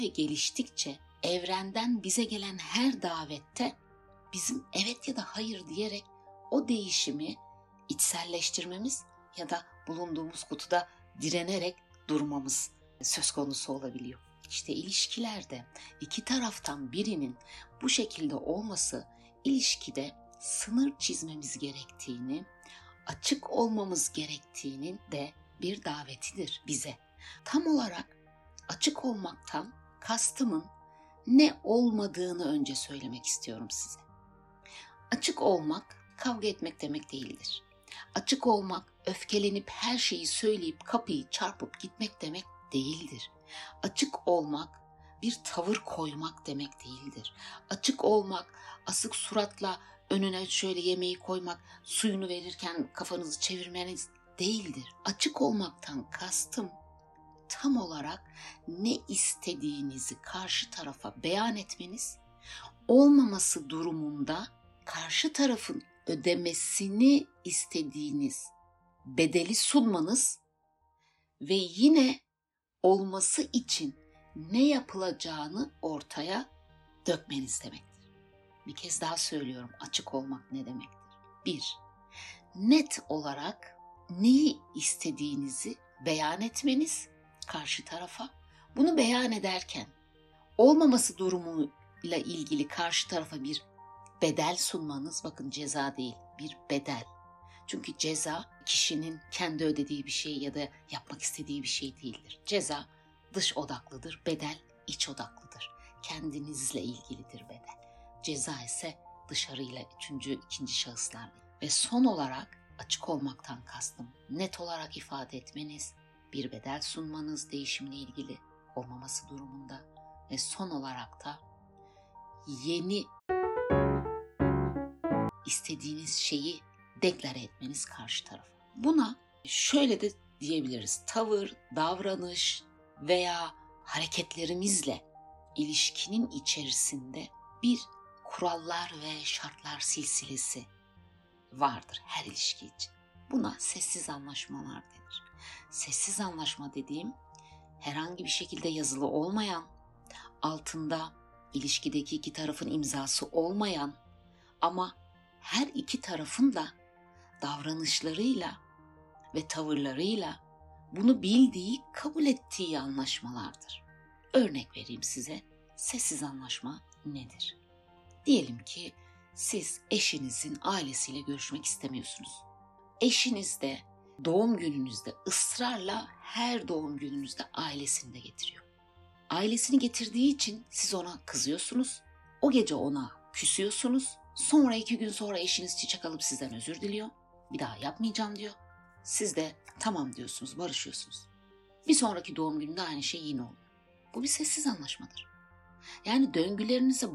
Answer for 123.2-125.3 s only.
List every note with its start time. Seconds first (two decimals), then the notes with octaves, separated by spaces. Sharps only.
123.29 F#4
123.43 A4
123.56 B4
123.70 C#2 C#3 F#3 C#5
124.05 A4
124.40 C#2 C#3 F#3 C#4
124.76 C#4
125.04 E4
125.10 A2 E3 C#4